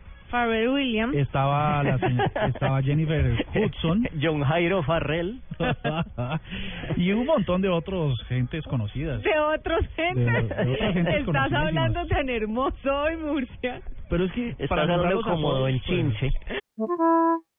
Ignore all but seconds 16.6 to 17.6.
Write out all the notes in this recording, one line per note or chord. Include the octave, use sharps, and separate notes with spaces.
A3
F4
E4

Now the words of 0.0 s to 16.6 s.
Pharrell Williams. estaba la señora- estaba Jennifer Hudson John Jairo Farrell. y un montón de otros gentes conocidas. De otros gente. De- de otras gentes Estás hablando tan hermoso hoy, Murcia. Pero es que Estás para hablando como Don pues, Chinche.